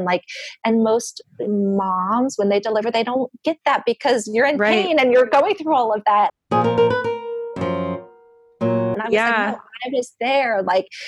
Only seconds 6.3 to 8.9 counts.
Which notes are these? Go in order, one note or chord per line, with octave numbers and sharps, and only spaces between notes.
A#2 F3 G#4
A#4
A#4
B4
A#4
F#2 F3
A#2 F#3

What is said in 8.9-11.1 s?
And I was yeah. like, no, I was there. Like,